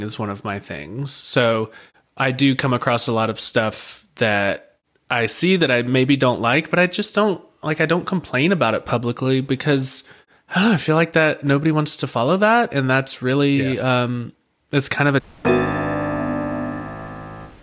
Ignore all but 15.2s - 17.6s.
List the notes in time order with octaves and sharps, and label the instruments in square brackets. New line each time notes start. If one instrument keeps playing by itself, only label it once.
[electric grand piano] G#1 D#7 [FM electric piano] B3 E5 A6 [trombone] D4 [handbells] F#4 A#4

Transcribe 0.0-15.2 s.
is one of my things. So i do come across a lot of stuff that i see that i maybe don't like but i just don't like i don't complain about it publicly because I, don't know, I feel like that nobody wants to follow that. And that's really Yeah. um it's kind of a